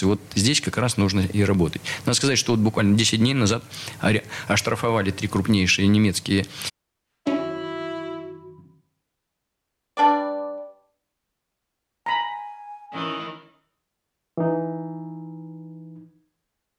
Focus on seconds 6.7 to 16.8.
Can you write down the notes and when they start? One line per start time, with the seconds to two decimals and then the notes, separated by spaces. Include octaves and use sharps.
7.27 F#2 D#3 C#4 E4 F#4 B5
9.97 G3 D4 B4 D5
12.06 G#5 A#5 B5
12.92 D#3 E3 C#4
14.37 E3 D#4